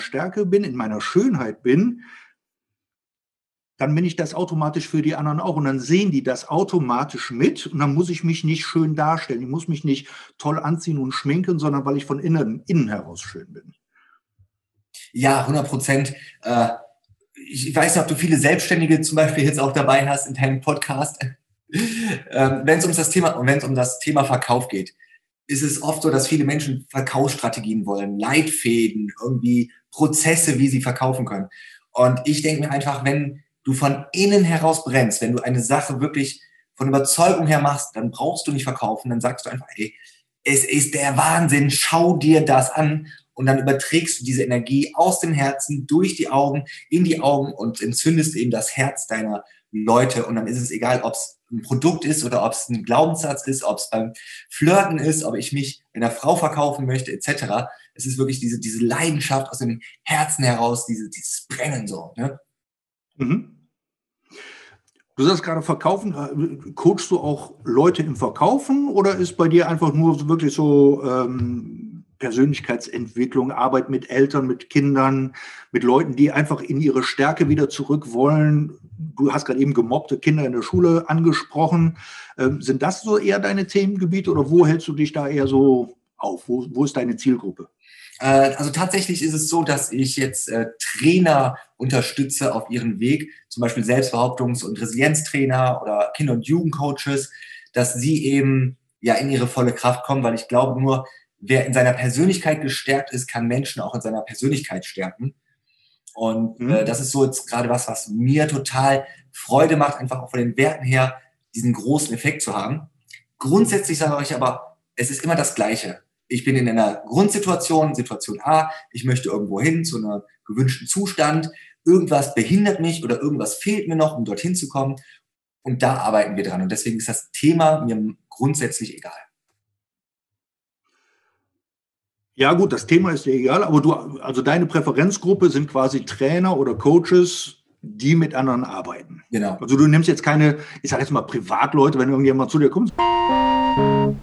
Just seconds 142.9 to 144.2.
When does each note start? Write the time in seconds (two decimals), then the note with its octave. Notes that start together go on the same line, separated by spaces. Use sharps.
142.99 F4 A#5 C6
143.29 C4 D5
143.77 C#3 G#3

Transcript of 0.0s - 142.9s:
Stärke bin, in meiner Schönheit bin, dann bin ich das automatisch für die anderen auch. Und dann sehen die das automatisch mit. Und dann muss ich mich nicht schön darstellen. Ich muss mich nicht toll anziehen und schminken, sondern weil ich von innen, innen heraus schön bin. Ja, 100 Prozent. Äh, ich weiß nicht, ob du viele Selbstständige zum Beispiel jetzt auch dabei hast in deinem Podcast. Ähm, wenn es um das Thema, wenn es um das Thema Verkauf geht, ist es oft so, dass viele Menschen Verkaufsstrategien wollen, Leitfäden, irgendwie Prozesse, wie sie verkaufen können. Und ich denke mir einfach, wenn du von innen heraus brennst, wenn du eine Sache wirklich von Überzeugung her machst, dann brauchst du nicht verkaufen, dann sagst du einfach, ey, es ist der Wahnsinn, schau dir das an und dann überträgst du diese Energie aus dem Herzen durch die Augen in die Augen und entzündest eben das Herz deiner Leute und dann ist es egal, ob es ein Produkt ist oder ob es ein Glaubenssatz ist, ob es beim Flirten ist, ob ich mich einer Frau verkaufen möchte, etc. Es ist wirklich diese, diese Leidenschaft aus dem Herzen heraus, diese, dieses Brennen so. Ne? Mhm. Du sagst gerade Verkaufen, coachst du auch Leute im Verkaufen oder ist bei dir einfach nur wirklich so ähm, Persönlichkeitsentwicklung, Arbeit mit Eltern, mit Kindern, mit Leuten, die einfach in ihre Stärke wieder zurück wollen? Du hast gerade eben gemobbte Kinder in der Schule angesprochen. Ähm, sind das so eher deine Themengebiete oder wo hältst du dich da eher so auf? Wo, wo ist deine Zielgruppe? Äh, also tatsächlich ist es so, dass ich jetzt äh, Trainer unterstütze auf ihren Weg, zum Beispiel Selbstbehauptungs- und Resilienztrainer oder Kinder- und Jugendcoaches, dass sie eben ja in ihre volle Kraft kommen, weil ich glaube nur, wer in seiner Persönlichkeit gestärkt ist, kann Menschen auch in seiner Persönlichkeit stärken. Und mhm. äh, das ist so jetzt gerade was, was mir total Freude macht, einfach auch von den Werten her diesen großen Effekt zu haben. Grundsätzlich sage ich aber, es ist immer das Gleiche ich bin in einer Grundsituation, Situation A, ich möchte irgendwo hin zu einem gewünschten Zustand, irgendwas behindert mich oder irgendwas fehlt mir noch, um dorthin zu kommen. Und da arbeiten wir dran. Und deswegen ist das Thema mir grundsätzlich egal. Ja, gut, das Thema ist dir egal, aber du, also deine Präferenzgruppe sind quasi Trainer oder Coaches, die mit anderen arbeiten. Genau. Also du nimmst jetzt keine, ich sage jetzt mal Privatleute, wenn irgendjemand zu dir kommt